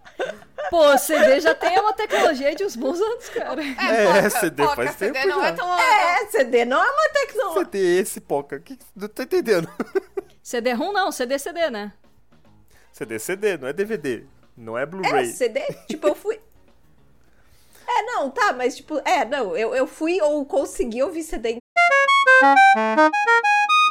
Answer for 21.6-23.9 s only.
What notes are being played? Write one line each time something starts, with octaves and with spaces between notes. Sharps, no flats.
F5
C#5
C#6
C5
C#4
G5
A3
D#4
G#5
A#4
G#5
D#6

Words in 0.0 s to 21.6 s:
Pô, CD já tem uma tecnologia de uns bons anos, cara. É, CD Poca, faz CD tempo não é já. tão. É, CD não é uma tecnologia. CD esse, poca. Que, não tô entendendo. CD ROM não, CD CD, né? CD, CD, não é DVD. Não é É, Blu-ray. CD? tipo, eu fui. É, não, tá, mas tipo, é, não, eu, eu fui ou consegui ouvir CD em